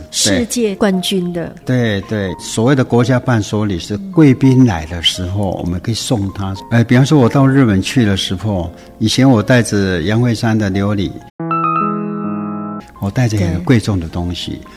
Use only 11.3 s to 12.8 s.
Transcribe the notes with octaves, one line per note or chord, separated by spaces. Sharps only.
E3
E6
D#6
G#3 E6
G#2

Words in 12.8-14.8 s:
我带着很贵重的东西。